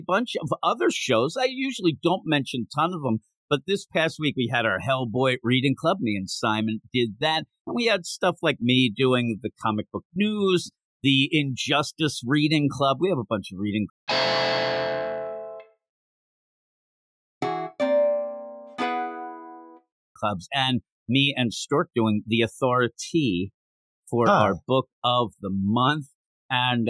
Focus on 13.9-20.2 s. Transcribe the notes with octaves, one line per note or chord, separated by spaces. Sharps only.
A4 C5 E5 G#5
E3 E4 F#4 G#4
A#3 C4 D5
B3 E4 G#4 B4 F#5